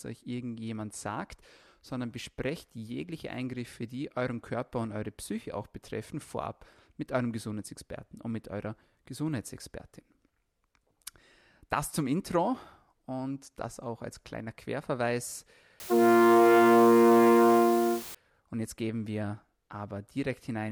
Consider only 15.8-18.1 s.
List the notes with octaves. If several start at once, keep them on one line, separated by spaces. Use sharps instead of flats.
A#3 F4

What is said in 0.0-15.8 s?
euch irgendjemand sagt, sondern besprecht jegliche Eingriffe, die euren Körper und eure Psyche auch betreffen, vorab mit eurem Gesundheitsexperten und mit eurer Gesundheitsexpertin. Das zum Intro und das auch als kleiner Querverweis.